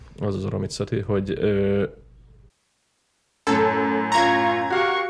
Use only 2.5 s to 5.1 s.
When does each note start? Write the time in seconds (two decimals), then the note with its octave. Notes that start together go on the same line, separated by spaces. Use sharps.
3.47 F#2 A2 A4
4.12 F4 A#5 C#6 G#6
4.70 F#4 G4 F5 C#6